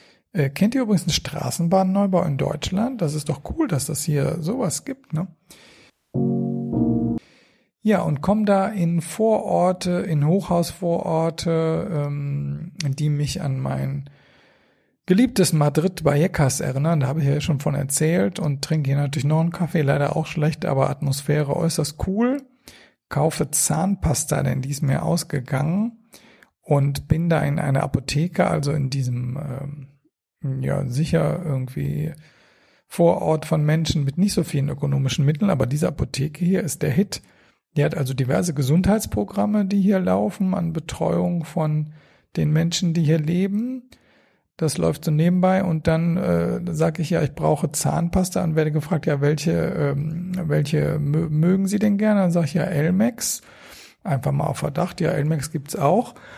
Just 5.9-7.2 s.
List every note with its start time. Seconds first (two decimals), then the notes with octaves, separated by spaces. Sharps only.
6.14 C#3 F#3 A#3
6.73 B1 A#2 A#3 E4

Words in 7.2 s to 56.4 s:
Ja, und komm da in Vororte, in Hochhausvororte, ähm, die mich an mein geliebtes Madrid Vallecas erinnern, da habe ich ja schon von erzählt und trinke hier natürlich noch einen Kaffee, leider auch schlecht, aber Atmosphäre äußerst cool. Kaufe Zahnpasta, denn die ist mir ausgegangen und bin da in einer Apotheke, also in diesem, ähm, ja, sicher irgendwie Vorort von Menschen mit nicht so vielen ökonomischen Mitteln, aber diese Apotheke hier ist der Hit. Die hat also diverse Gesundheitsprogramme, die hier laufen an Betreuung von den Menschen, die hier leben das läuft so nebenbei und dann äh, sage ich ja, ich brauche Zahnpasta und werde gefragt, ja, welche, ähm, welche mögen Sie denn gerne? Dann sage ich ja Elmex. Einfach mal auf Verdacht, ja, Elmex gibt's auch.